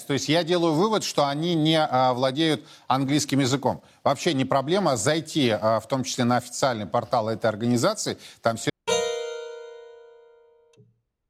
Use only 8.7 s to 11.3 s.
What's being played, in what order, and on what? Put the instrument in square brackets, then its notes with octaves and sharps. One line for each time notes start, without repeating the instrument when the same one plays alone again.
[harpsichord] A#4 B4 D#5 F5 A#5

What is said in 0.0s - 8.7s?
Что... То есть я делаю вывод, что они не а, владеют английским языком. Вообще не проблема зайти, а, в том числе на официальный портал этой организации, там все